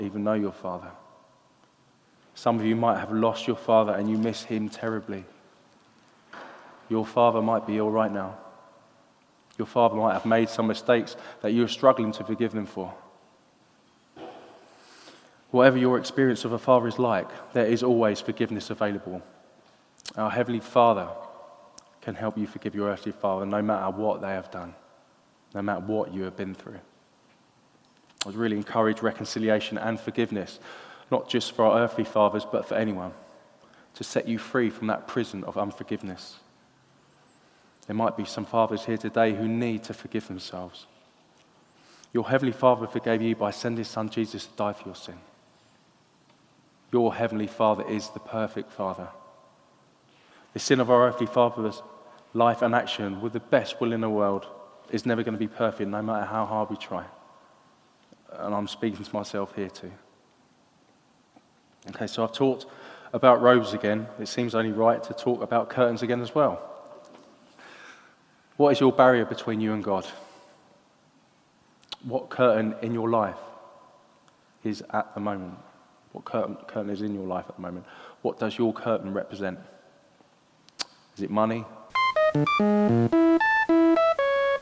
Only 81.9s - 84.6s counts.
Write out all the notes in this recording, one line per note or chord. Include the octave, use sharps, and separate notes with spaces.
C6
D#5
D3
D6
G#3
A#2
E4
A5
E4
E5
C#5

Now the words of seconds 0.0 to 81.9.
even know your father. Some of you might have lost your father and you miss him terribly. Your father might be all right now. Your father might have made some mistakes that you're struggling to forgive them for. Whatever your experience of a father is like, there is always forgiveness available. Our Heavenly Father can help you forgive your earthly father no matter what they have done, no matter what you have been through. I would really encourage reconciliation and forgiveness, not just for our earthly fathers, but for anyone, to set you free from that prison of unforgiveness. There might be some fathers here today who need to forgive themselves. Your Heavenly Father forgave you by sending His Son Jesus to die for your sin. Your Heavenly Father is the perfect Father. The sin of our earthly father's life and action, with the best will in the world, is never going to be perfect, no matter how hard we try. And I'm speaking to myself here too. Okay, so I've talked about robes again. It seems only right to talk about curtains again as well. What is your barrier between you and God? What curtain in your life is at the moment? What curtain, curtain is in your life at the moment? What does your curtain represent? Is it money,